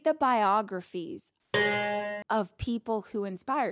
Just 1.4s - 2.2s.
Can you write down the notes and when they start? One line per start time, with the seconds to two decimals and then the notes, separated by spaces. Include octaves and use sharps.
1.54 G#3